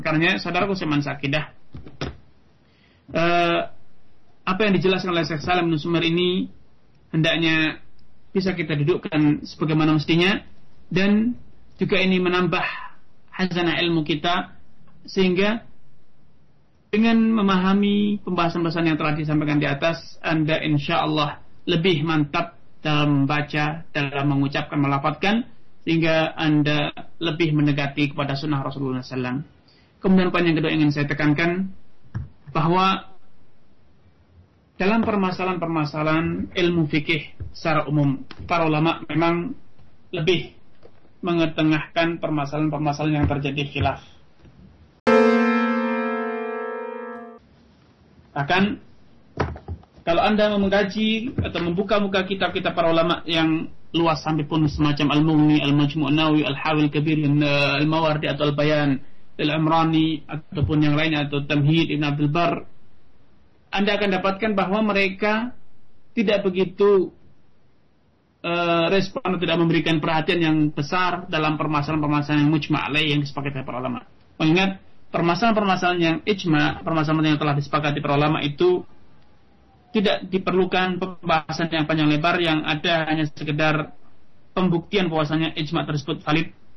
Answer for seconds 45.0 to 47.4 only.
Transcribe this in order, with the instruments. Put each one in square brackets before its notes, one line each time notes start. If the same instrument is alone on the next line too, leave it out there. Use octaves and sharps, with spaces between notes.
[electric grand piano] A#3 B3 A4 C5